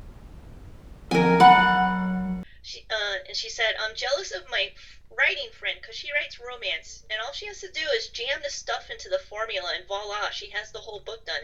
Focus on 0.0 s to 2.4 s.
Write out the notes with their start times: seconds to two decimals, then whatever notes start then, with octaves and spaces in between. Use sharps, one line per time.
1.11 F2 A#4 G#5
1.40 F#3 F#5 B5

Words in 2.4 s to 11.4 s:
she uh, and she said, "I'm jealous of my writing friend because she writes romance, and all she has to do is jam the stuff into the formula, and voila, she has the whole book done.